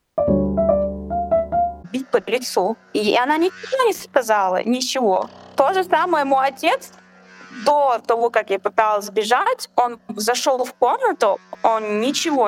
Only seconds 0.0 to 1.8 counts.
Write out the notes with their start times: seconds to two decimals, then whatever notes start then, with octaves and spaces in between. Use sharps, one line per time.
0.18 D5
0.27 D2 D3 G3 C#5
0.57 E5
0.69 D5
1.10 F5
1.31 E5
1.52 F5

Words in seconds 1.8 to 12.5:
бить по лицу. И она ничего не сказала, ничего. То же самое мой отец до того, как я пыталась сбежать, он зашел в комнату, он ничего